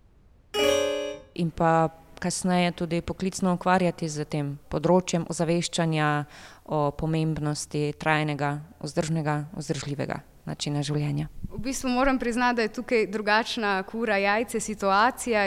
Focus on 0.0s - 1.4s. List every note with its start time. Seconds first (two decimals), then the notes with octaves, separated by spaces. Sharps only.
0.54 G#4
0.59 D4
0.64 C#5
0.68 C5